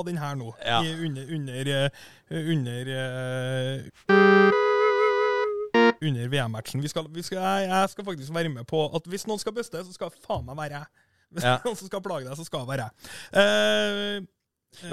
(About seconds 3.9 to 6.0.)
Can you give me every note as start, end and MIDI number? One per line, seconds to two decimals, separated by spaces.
4.09 4.50 55
4.09 4.50 67
4.09 5.63 68
4.52 5.44 71
5.74 5.90 58
5.74 5.90 65
5.74 5.90 70